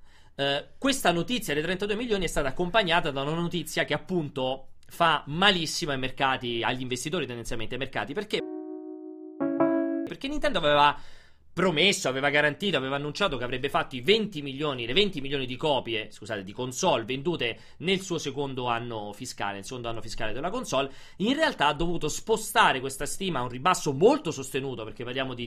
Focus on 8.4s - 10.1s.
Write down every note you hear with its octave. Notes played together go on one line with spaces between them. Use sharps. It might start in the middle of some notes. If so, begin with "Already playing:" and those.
Already playing: D#4 F#4
C#4 E4
C#4 E4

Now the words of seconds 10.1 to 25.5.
Perché Nintendo aveva promesso, aveva garantito, aveva annunciato che avrebbe fatto i 20 milioni, le 20 milioni di copie, scusate, di console vendute nel suo secondo anno fiscale, nel secondo anno fiscale della console. In realtà ha dovuto spostare questa stima a un ribasso molto sostenuto, perché parliamo di